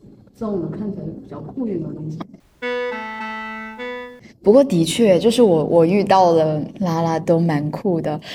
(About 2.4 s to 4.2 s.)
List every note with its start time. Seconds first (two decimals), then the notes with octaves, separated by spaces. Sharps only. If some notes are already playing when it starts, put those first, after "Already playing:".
2.62 B3
2.91 A3
3.20 A3
3.78 B3